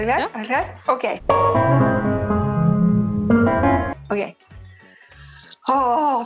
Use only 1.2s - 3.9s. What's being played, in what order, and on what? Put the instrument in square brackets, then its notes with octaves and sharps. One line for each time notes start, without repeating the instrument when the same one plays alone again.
[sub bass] G2 [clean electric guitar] A#4 C#5
[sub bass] G#2
[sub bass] A#2 [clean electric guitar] C4 E4
[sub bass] C3 [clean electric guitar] C#4
[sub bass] A#2 [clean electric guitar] G#3 C4
[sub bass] G#2
[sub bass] G2 [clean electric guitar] G#3
[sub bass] F2
[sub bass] F2 [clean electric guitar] G#3
[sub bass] C#3
E3
F3
F3
A#2
G#2
G2
[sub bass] G2 [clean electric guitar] A#3
[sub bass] G2 [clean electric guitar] C4 E4
[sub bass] E2
[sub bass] F2 [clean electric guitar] C#4 F4